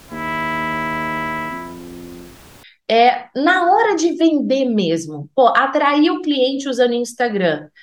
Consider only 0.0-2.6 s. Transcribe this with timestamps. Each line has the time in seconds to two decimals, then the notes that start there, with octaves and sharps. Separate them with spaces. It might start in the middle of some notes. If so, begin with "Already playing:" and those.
0.11 D#2 E4
1.50 F2